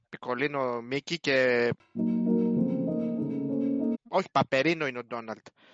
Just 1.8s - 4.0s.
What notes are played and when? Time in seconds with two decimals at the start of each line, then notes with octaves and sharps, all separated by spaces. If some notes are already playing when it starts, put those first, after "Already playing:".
1.95 A#2 F#3 A#3 D#4
2.26 F#3 A#3 D#4 A#4
2.56 C#3 F3 A3 C4
2.87 A#3 D#4 A#4 D#5
3.17 C#3 A3 D#4 A4
3.49 A#3 C#4 A4 C5
3.79 A#3 D#4 A4 D#5